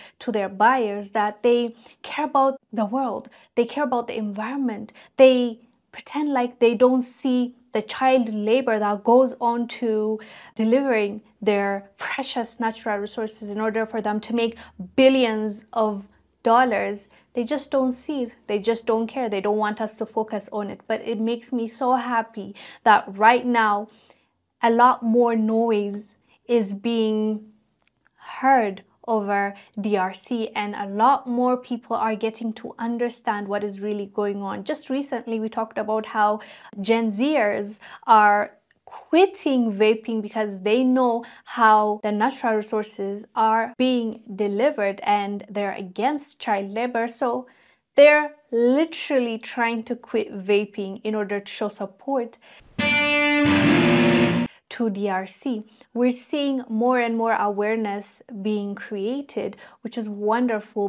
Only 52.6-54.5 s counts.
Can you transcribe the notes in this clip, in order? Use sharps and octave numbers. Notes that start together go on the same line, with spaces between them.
D4
D2 G2
E2 A#2